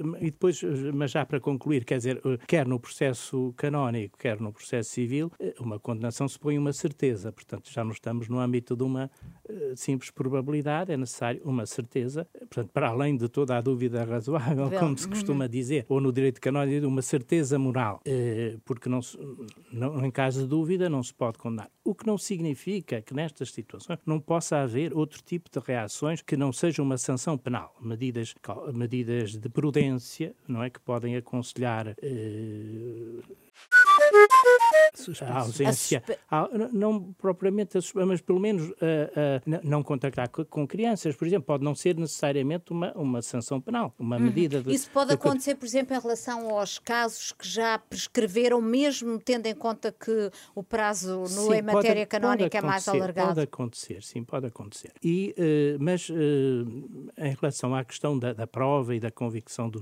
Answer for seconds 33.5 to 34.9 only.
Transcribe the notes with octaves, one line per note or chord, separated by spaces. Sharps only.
F#6
D6
D5
G#4
C6
B4
A#5
D#5